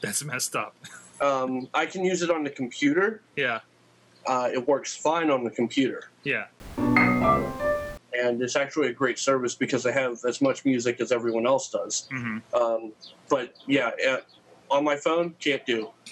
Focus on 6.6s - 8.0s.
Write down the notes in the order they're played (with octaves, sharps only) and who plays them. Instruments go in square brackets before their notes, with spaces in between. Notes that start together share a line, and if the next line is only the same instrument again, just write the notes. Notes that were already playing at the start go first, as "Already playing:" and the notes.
[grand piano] B2 D4
B2 F#3 F#5 D#6 C7
C#2 E5 D6
C4
D5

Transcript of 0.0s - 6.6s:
that's messed up. Um, I can use it on the computer. Yeah, Uh, it works fine on the computer, yeah.